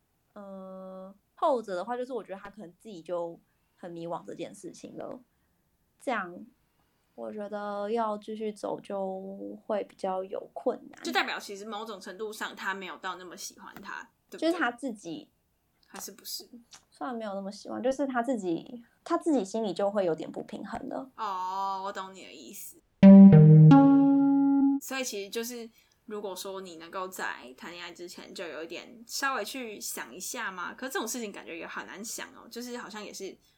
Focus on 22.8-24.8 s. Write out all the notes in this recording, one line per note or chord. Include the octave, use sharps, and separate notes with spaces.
G3
D#3
C#4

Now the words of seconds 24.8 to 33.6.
所以其实就是，如果说你能够在谈恋爱之前就有一点稍微去想一下嘛，可这种事情感觉也很难想哦，就是好像也是